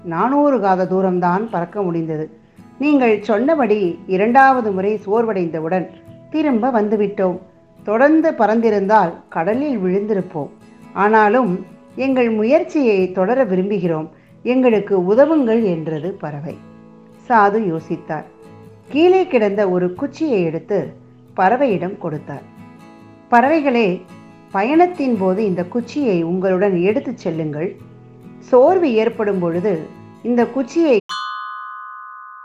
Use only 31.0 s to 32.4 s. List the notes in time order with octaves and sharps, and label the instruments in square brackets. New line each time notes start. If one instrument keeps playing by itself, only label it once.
[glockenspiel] C6 D6 D#6 F#6 G#6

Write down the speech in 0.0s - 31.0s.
நானூறு காத தூரம்தான் பறக்க முடிந்தது. நீங்கள் சொன்னபடி இரண்டாவது முறை சோர்வடைந்தவுடன் திரும்ப வந்துவிட்டோம். தொடர்ந்து பறந்திருந்தால் கடலில் விழுந்திருப்போம். ஆனாலும் எங்கள் முயற்சியை தொடர விரும்புகிறோம். எங்களுக்கு உதவுங்கள் என்றது பறவை. சாது யோசித்தார். கீழே கிடந்த ஒரு குச்சியை எடுத்து பறவையிடம் கொடுத்தார். பறவைகளே பயணத்தின் போது இந்த குச்சியை உங்களுடன் எடுத்துச் செல்லுங்கள். சோர்வு ஏற்படும் பொழுது இந்த குச்சியை